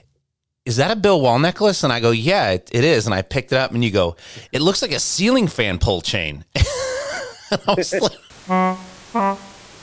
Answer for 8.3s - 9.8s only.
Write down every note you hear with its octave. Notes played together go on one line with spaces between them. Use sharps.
F#3
A#3
G3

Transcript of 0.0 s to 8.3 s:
is that a Bill Wall necklace? And I go, yeah, it, it is. And I picked it up and you go, it looks like a ceiling fan pull chain. I was like,